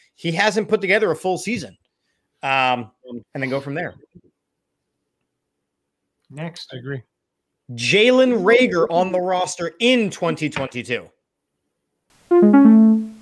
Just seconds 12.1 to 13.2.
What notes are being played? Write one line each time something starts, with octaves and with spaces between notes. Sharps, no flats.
F4
G#3
C#4
A3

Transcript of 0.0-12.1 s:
he hasn't put together a full season, um, and then go from there. next, I agree. Jalen Reagor on the roster in 2022.